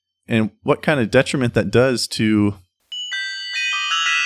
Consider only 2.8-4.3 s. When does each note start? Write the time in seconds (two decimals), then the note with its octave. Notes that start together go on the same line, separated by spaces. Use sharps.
2.92 F#7
3.12 G6 B6
3.54 G6 A#6 D#7 F#7
3.72 D6 D#6 F#7 G7
3.91 E6 F#6 G#6 F7 F#7
4.06 F6 F#6 A#6 B6 D#7 E7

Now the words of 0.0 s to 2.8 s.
and what kind of detriment that does to